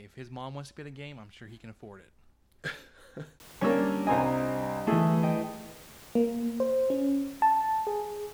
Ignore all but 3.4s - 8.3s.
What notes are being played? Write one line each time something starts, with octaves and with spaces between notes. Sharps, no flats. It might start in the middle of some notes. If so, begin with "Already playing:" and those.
G3 A#3 C#4 D4 E6
C2 C4 D#5 G#5 A#5
E3 A3 E4 G#4
D#5 G5
A#3
C5
C#4
A5
G#4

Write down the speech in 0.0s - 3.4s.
If his mom wants to be at a game, I'm sure he can afford it."